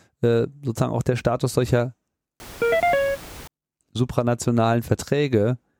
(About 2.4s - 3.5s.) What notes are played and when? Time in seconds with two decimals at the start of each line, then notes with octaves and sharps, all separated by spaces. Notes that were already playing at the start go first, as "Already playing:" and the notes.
2.62 A#4
2.72 E5
2.83 F5
2.93 C#5